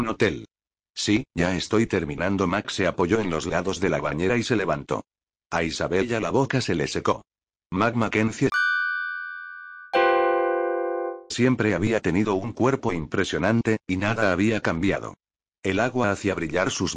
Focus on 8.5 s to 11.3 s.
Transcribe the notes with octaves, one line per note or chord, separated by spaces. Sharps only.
D6 F#6 G6
F4 G4 B4 C5 F5 G5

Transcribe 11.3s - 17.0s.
siempre había tenido un cuerpo impresionante, y nada había cambiado. El agua hacía brillar sus